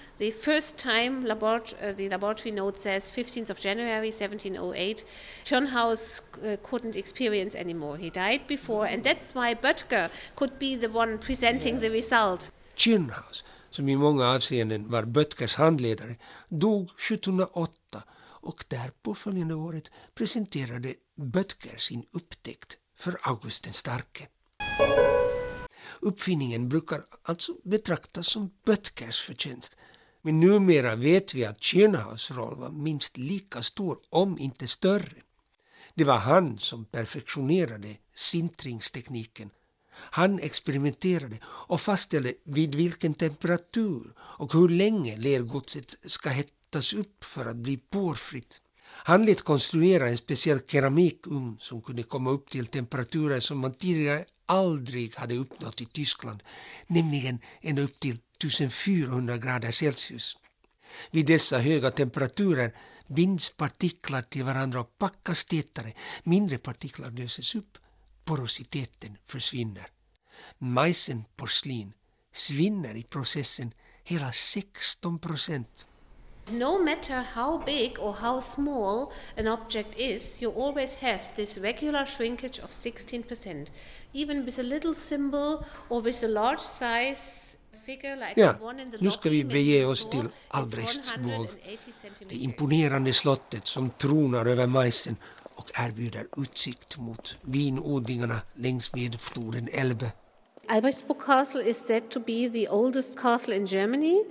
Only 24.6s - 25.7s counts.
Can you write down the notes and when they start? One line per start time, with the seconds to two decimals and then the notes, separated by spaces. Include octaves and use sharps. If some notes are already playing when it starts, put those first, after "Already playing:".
Already playing: G#5
24.80 C#5
24.97 B4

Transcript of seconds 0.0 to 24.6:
the first time uh, the laboratory note says 15th of January 1708, Schirnhaus uh, couldn't experience anymore. He died before, and that's why Böttger could be the one presenting the result. Schirnhaus, som i många avseenden var Böttgers handledare, dog 1708 och därpå följande året presenterade Böttger sin upptäckt för August den starke.